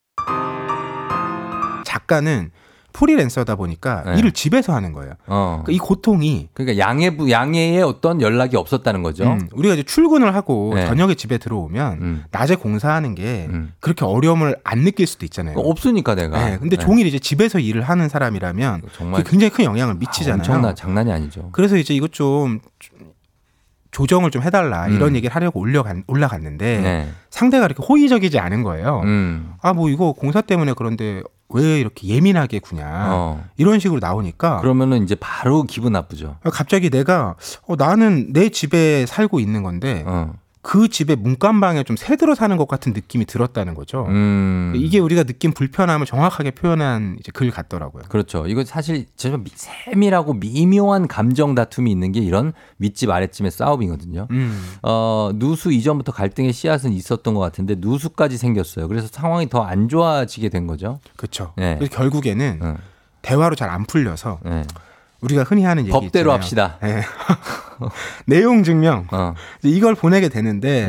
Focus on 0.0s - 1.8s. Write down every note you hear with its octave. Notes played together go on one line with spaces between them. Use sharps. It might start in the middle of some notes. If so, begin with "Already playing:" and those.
D6
F2 C3 D#3 C6 D#6
A#5 D6
A2 F3 C6 D#6
D#6
D6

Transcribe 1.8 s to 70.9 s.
작가는 프리랜서다 보니까 네. 일을 집에서 하는 거예요. 어. 그러니까 이 고통이 그러니까 양해 양해의 어떤 연락이 없었다는 거죠. 음, 우리가 이제 출근을 하고 네. 저녁에 집에 들어오면 음. 낮에 공사하는 게 음. 그렇게 어려움을 안 느낄 수도 있잖아요. 없으니까 내가. 네, 근데 네. 종일 이제 집에서 일을 하는 사람이라면 정말 굉장히 큰 영향을 미치잖아요. 엄청나 장난이 아니죠. 그래서 이제 이것 좀 조정을 좀 해달라 음. 이런 얘기를 하려고 올려갔, 올라갔는데 네. 상대가 이렇게 호의적이지 않은 거예요. 음. 아뭐 이거 공사 때문에 그런데 왜 이렇게 예민하게 구냐 어. 이런 식으로 나오니까 그러면은 이제 바로 기분 나쁘죠. 갑자기 내가 어, 나는 내 집에 살고 있는 건데 어. 그 집에 문간방에 좀 새들어 사는 것 같은 느낌이 들었다는 거죠. 음. 이게 우리가 느낀 불편함을 정확하게 표현한 이제 글 같더라고요. 그렇죠. 이거 사실 정말 미- 세밀하고 미묘한 감정 다툼이 있는 게 이런 윗집 아랫집의 싸움이거든요. 음. 어, 누수 이전부터 갈등의 씨앗은 있었던 것 같은데 누수까지 생겼어요. 그래서 상황이 더안 좋아지게 된 거죠. 그렇죠. 네. 결국에는 어, 대화로 잘안 풀려서 네. 우리가 흔히 하는 얘기 법대로 있잖아요. 합시다. 네. 내용 증명 어, 이걸 보내게 되는데